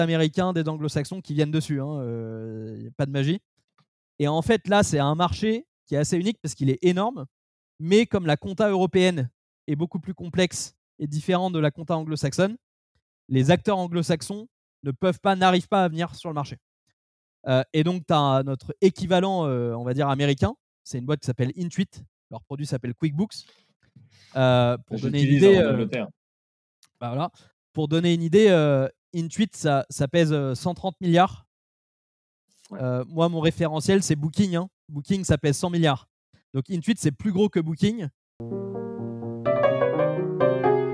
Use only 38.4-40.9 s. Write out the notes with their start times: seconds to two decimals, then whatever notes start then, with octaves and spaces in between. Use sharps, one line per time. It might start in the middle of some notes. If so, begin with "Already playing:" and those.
Already playing: A#2
38.51 G3
38.74 A#3
38.98 A#2
39.22 A#2
39.45 C3 D5 E5
39.56 D5
39.63 C#5 D#5
39.69 C3
39.81 B4 C#5
39.93 D#3
39.99 C5 D5
40.17 F#3
40.40 C3 C5 D5
40.64 C3 F#4 G#4